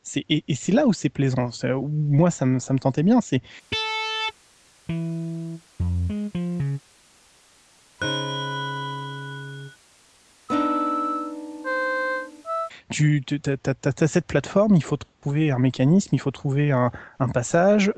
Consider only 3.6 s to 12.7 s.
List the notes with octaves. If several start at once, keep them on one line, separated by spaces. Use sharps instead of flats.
A4
E3
F2
G#3
F3
C#3
C#3 D#4 C5 B5 F#6
B3 D4 D#4 E6
C5
E5